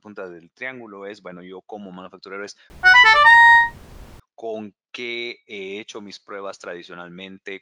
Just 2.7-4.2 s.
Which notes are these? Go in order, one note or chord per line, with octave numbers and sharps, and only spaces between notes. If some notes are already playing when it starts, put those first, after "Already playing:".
F#5
B5
A4
D5
A#5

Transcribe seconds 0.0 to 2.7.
punta del triángulo es, bueno, yo como manufacturero es